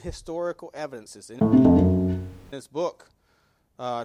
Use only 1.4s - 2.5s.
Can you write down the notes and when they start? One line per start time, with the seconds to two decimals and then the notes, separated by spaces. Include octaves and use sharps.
1.41 A2
1.53 C3
1.65 F2
1.76 F#2